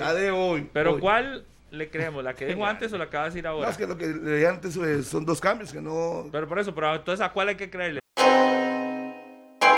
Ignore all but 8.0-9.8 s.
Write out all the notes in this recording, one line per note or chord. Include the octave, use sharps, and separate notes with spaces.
C#3 B3 C4 D#4
C#3 E3 G5 C6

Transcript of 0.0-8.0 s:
la de hoy. Pero hoy. ¿cuál le creemos? ¿La que dijo antes o la que va a decir No, ahora? es que lo que le dije antes eh, son dos cambios que no. Pero por eso, pero entonces ¿a cuál hay que creerle?